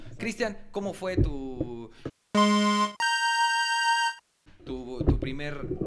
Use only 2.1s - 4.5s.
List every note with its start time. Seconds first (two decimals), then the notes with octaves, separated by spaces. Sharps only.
2.35 G#3 C6
3.00 A#5 G6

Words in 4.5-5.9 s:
tu, tu primer